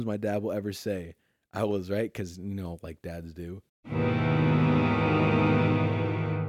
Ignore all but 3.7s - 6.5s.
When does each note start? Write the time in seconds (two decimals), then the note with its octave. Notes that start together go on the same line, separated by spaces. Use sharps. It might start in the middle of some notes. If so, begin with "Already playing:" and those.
3.87 D#2 G#2 B2 D#3 E3 B3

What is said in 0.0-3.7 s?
my dad will ever say I was right because you know, like dads do.